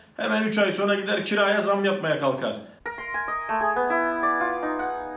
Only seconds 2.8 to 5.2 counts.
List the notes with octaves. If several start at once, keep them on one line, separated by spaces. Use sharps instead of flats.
A#4
C6
G#5
D#5
A3
G#4
B3
E4
D5
F4
D#4
F#5